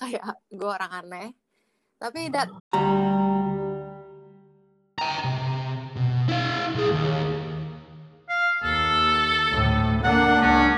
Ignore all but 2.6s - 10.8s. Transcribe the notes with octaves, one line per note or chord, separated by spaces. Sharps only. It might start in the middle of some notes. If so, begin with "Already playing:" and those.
D2 G3 A#5
G5 A#5
C3
B2
E4 F5
B1 G#4
D#2
F5
D#2 A4
D2 A2
A#3 D4 F#5
C#2 C#4